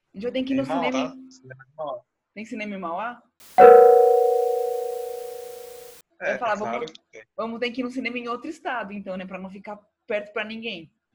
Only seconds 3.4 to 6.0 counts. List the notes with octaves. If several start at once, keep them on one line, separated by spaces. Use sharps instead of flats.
A#4 B4 C#5 F#5